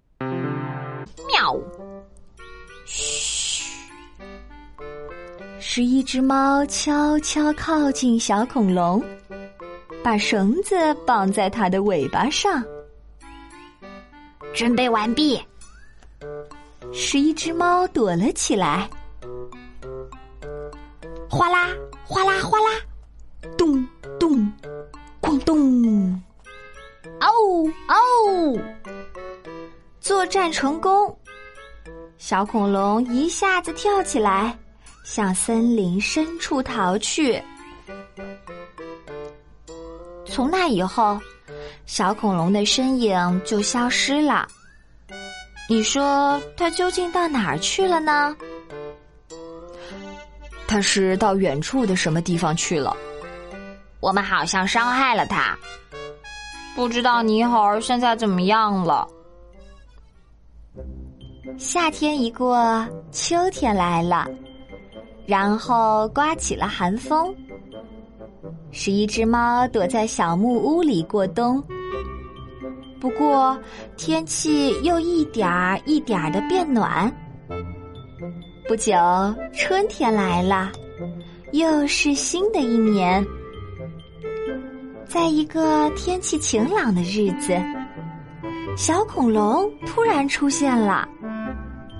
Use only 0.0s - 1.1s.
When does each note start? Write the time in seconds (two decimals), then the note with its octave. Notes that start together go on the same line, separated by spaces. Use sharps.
0.21 C3
0.32 F3
0.44 D3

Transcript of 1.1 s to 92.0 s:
喵，嘘。十一只猫悄悄靠近小恐龙，把绳子绑在它的尾巴上。准备完毕。十一只猫躲了起来。哗啦哗啦哗啦，咚。咚，咣咚！哦哦！作战成功，小恐龙一下子跳起来，向森林深处逃去。从那以后，小恐龙的身影就消失了。你说他究竟到哪儿去了呢？他是到远处的什么地方去了？我们好像伤害了他，不知道泥猴现在怎么样了。夏天一过，秋天来了，然后刮起了寒风。十一只猫躲在小木屋里过冬，不过天气又一点儿一点儿的变暖。不久，春天来了，又是新的一年。在一个天气晴朗的日子，小恐龙突然出现了。